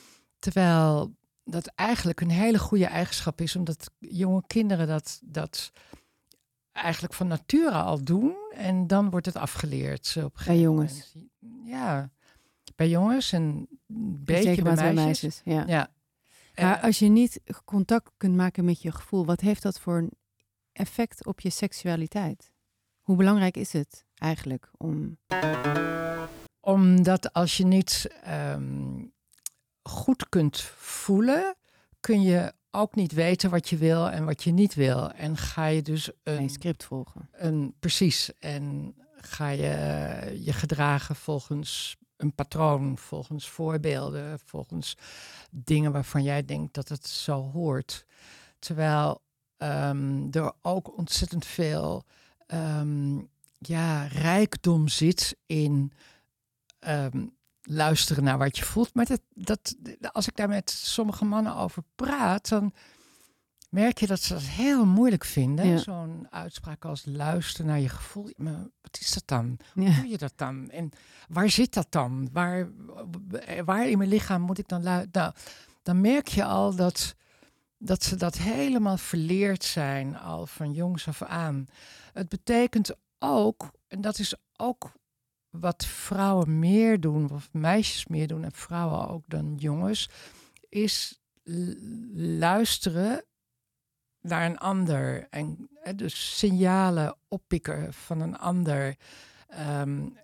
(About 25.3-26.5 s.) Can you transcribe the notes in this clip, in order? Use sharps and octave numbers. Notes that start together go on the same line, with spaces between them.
F#3
D#3
B2
D3
E3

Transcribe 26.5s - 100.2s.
Omdat als je niet ehm, goed kunt voelen, kun je ook niet weten wat je wil en wat je niet wil. En ga je dus een een, script volgen? een precies en ga je je gedragen volgens een patroon, volgens voorbeelden, volgens dingen waarvan jij denkt dat het zo hoort. Terwijl ehm, er ook ontzettend veel ehm, ja, rijkdom zit in ehm, luisteren naar wat je voelt. Maar dat, dat, als ik daar met sommige mannen over praat, dan merk je dat ze dat heel moeilijk vinden. Ja. Zo'n uitspraak als luister naar je gevoel. Maar wat is dat dan? Hoe Ja. doe je dat dan? En waar zit dat dan? Waar, waar in mijn lichaam moet ik dan luisteren? Nou, dan merk je al dat, dat ze dat helemaal verleerd zijn, al van jongs af aan. Het betekent ook, en dat is ook wat vrouwen meer doen, of meisjes meer doen, en vrouwen ook dan jongens, is luisteren naar een ander. En hè, dus signalen oppikken van een ander. Ehm,